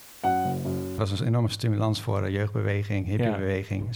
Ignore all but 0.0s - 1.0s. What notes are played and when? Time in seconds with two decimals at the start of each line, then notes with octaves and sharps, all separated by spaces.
0.24 F#2 F#5
0.45 F#1
0.65 F#2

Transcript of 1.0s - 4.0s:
Het was een enorme stimulans voor de jeugdbeweging, hippiebeweging.